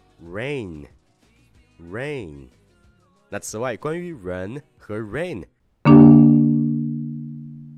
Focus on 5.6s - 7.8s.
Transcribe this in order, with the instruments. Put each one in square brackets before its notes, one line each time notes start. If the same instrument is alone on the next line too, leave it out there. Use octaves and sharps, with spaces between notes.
[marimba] D3 A#3 D4 G4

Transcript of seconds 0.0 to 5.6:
rain，rain。那此外，关于 run 和 rain